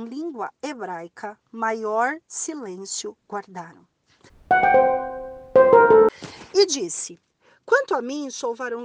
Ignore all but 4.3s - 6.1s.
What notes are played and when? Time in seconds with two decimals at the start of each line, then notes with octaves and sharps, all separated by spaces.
4.51 F#5
4.63 G5
4.74 C5
5.56 C5
5.73 A#4
5.90 A4